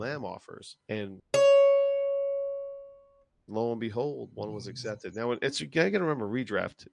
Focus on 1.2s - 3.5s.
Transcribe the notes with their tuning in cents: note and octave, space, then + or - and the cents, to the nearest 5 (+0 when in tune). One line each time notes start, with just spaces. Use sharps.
C#5 +5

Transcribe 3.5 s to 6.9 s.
lo and behold, one was mm-hmm. accepted. Now it's you I gotta remember redraft.